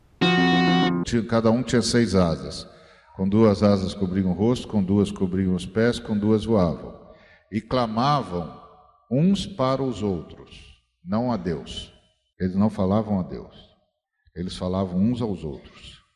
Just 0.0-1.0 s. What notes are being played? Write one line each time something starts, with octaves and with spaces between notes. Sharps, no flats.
F3 F#4
F2
F3
F3
F3